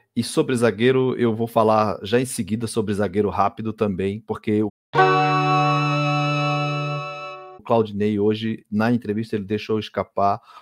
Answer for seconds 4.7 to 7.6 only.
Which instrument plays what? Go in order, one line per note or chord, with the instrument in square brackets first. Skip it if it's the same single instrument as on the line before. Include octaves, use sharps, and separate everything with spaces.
[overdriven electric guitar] D3 [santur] F#4 A#4 [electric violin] D5 E6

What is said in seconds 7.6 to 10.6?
Claudinei hoje, na entrevista, ele deixou escapar